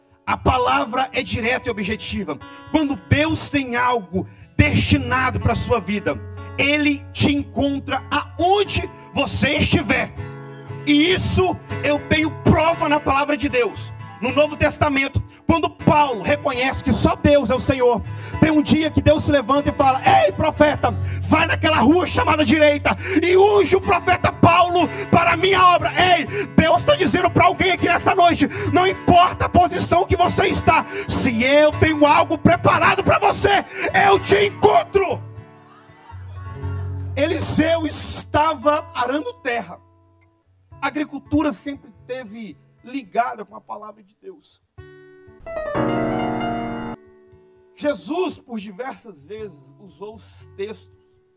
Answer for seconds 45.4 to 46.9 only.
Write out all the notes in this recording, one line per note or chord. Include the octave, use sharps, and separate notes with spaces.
E5
D#5
D5
C2 A#2 F#3 A#3 D#4 C#5
F5
E5
F#5
F5
F5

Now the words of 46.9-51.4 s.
Jesus, por diversas vezes, usou os textos